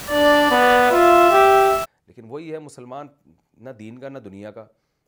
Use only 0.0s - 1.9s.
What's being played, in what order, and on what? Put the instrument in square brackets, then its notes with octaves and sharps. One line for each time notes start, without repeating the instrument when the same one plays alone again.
[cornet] D4 [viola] D5
[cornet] B3
[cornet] F4 [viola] E5
[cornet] G4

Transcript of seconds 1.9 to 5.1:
لیکن وہی ہے مسلمان نہ دین کا نہ دنیا کا